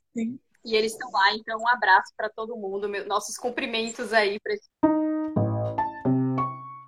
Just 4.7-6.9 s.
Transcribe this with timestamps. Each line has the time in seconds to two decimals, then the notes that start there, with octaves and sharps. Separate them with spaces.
4.83 D#4
5.36 A1
5.78 A5
6.05 C3
6.38 C#6